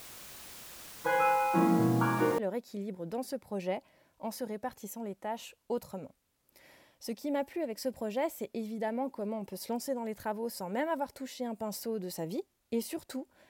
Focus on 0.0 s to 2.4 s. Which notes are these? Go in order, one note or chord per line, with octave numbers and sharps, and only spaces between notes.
B4 C5 G#5 F#6 C7
E6 F#6 D#7
F3 G#3 A#3 C#4 E4 F4
B2
A#5 C#6 D6 F6 F#6 G#6
D4 D#4 F#4 A#4 C5